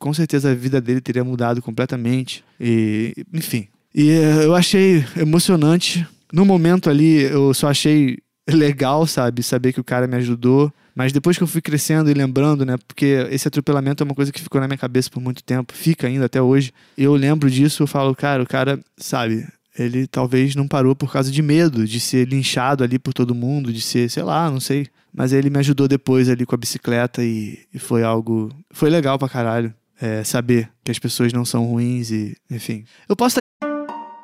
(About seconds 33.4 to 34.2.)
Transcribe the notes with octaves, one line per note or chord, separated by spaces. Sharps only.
D4
A#5